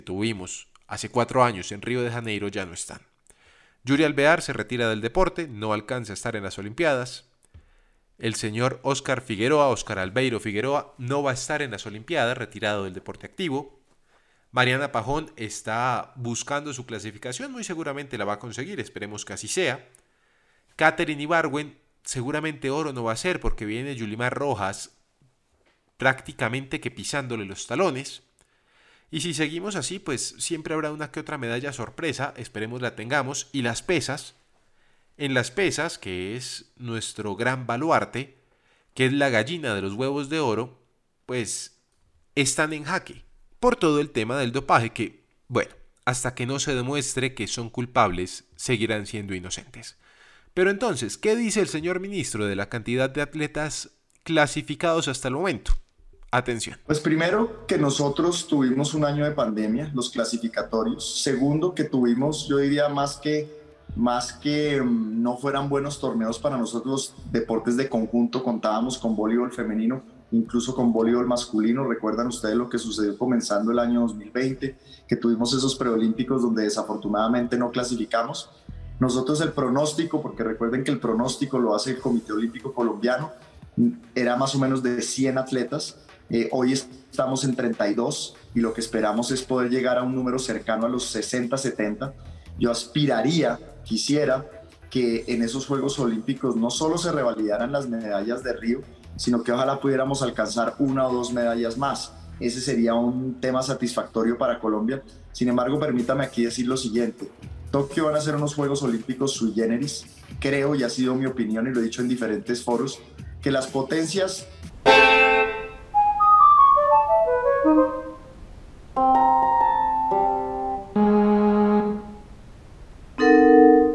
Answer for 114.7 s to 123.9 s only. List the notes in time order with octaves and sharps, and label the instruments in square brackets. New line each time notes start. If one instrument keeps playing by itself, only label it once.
[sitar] A3 C4 A4
[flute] G#5
D#6
D6
C#6
D5
A5
E5
B4
C#5
D#4
C5
[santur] C4
A#5
A#5
A5
G3
[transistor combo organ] G#3
[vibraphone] C4 D#4 A4 A#4 F#5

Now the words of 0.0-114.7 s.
tuvimos hace cuatro años en Río de Janeiro ya no están. Yuri Alvear se retira del deporte, no alcanza a estar en las Olimpiadas. El señor Oscar Figueroa, Oscar Albeiro Figueroa, no va a estar en las Olimpiadas, retirado del deporte activo. Mariana Pajón está buscando su clasificación, muy seguramente la va a conseguir, esperemos que así sea. Katherine Ibarwen, seguramente oro no va a ser porque viene Yulimar Rojas prácticamente que pisándole los talones. Y si seguimos así, pues siempre habrá una que otra medalla sorpresa, esperemos la tengamos. Y las pesas, en las pesas, que es nuestro gran baluarte, que es la gallina de los huevos de oro, pues están en jaque por todo el tema del dopaje que, bueno, hasta que no se demuestre que son culpables, seguirán siendo inocentes. Pero entonces, ¿qué dice el señor ministro de la cantidad de atletas clasificados hasta el momento? Atención. Pues primero que nosotros tuvimos un año de pandemia, los clasificatorios. Segundo que tuvimos, yo diría más que más que mm, no fueran buenos torneos para nosotros deportes de conjunto, contábamos con voleibol femenino incluso con voleibol masculino. Recuerdan ustedes lo que sucedió comenzando el año 2020, que tuvimos esos preolímpicos donde desafortunadamente no clasificamos. Nosotros el pronóstico, porque recuerden que el pronóstico lo hace el Comité Olímpico Colombiano, era más o menos de 100 atletas. Eh, hoy estamos en 32 y lo que esperamos es poder llegar a un número cercano a los 60, 70. Yo aspiraría, quisiera que en esos Juegos Olímpicos no solo se revalidaran las medallas de Río, sino que ojalá pudiéramos alcanzar una o dos medallas más. Ese sería un tema satisfactorio para Colombia. Sin embargo, permítame aquí decir lo siguiente. Tokio van a ser unos Juegos Olímpicos sui generis. Creo, y ha sido mi opinión y lo he dicho en diferentes foros, que las potencias